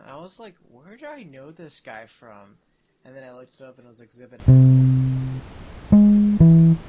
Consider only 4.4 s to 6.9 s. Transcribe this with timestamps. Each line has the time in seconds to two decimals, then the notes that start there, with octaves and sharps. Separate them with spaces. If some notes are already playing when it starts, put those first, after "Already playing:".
4.48 C3
5.92 G#3
6.40 E3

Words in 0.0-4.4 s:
I was like, where do I know this guy from? And then I looked it up and it was Xzibit.